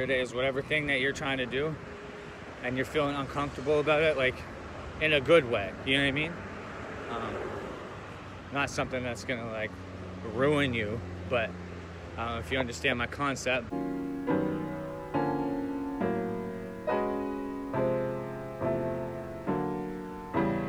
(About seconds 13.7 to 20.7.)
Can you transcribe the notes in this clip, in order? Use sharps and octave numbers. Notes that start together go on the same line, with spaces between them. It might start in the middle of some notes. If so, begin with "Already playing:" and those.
Already playing: D#3 F#3 A#3 C#4 F4
F#2 D#3 G3 B3
D3 F3 A#3 C#4
A2 F#3 A#3
G#3 C#4 F#4 B4 D#5
C3 F3 G#3 C4
E2 C3 F3 A3
D3 F#3 A#3
E2 C#3 E3 G3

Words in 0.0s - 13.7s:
it is, whatever thing that you're trying to do, and you're feeling uncomfortable about it, like in a good way. You know what I mean? Um, not something that's gonna like ruin you, but uh, if you understand my concept.